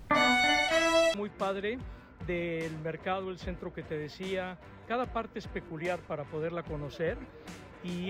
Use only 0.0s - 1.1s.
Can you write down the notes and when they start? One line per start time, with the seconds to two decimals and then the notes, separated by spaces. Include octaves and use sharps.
0.11 D4
0.15 B3 F#5
0.44 D4
0.71 E4 E5